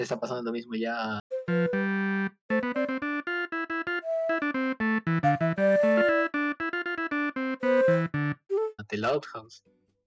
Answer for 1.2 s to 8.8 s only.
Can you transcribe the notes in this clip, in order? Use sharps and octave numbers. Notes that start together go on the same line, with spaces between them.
C5
F3 B4
G3
A3 C5
B3
C4 D5
C4
D4
F4
E4
E4
F4
E5
E4
D4
C4
A3
E3
D3 F5
E3 E5
G3 D5
A3
F4
E4
D4
E4
F4
F4
E4
D4
C4
B3 C5
E3
D3
G4
A4